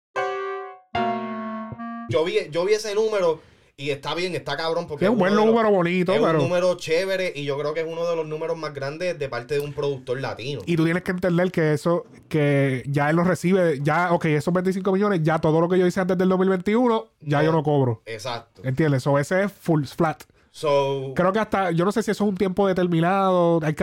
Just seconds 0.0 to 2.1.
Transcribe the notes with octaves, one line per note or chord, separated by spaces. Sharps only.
G4 C5 C#5 F#5
B2 A3 A#3 F5
A#3